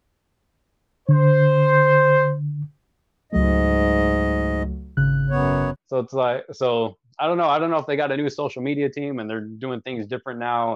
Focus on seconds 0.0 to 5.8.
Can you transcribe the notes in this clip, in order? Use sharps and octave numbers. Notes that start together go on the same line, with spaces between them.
D3 C5
C#2 G#2 F#3 A3 D#5
G#1 C#3 F#6
F#2 B3 C#5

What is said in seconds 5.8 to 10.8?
So it's like, so I don't know. I don't know if they got a new social media team and they're doing things different now.